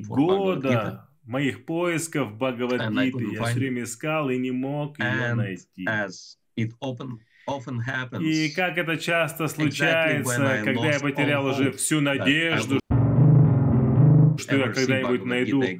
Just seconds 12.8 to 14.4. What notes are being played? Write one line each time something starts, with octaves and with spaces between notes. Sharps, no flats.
A#2 C#3
C3 D#3
C3
A#2 C#3
A2 C3
C3 D#3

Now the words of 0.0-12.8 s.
for Bhagavad Gita. года моих поисков And Бхагавадгиты. Я все время искал и не мог ее And найти. it happens, И как это часто случается, когда я потерял уже всю надежду,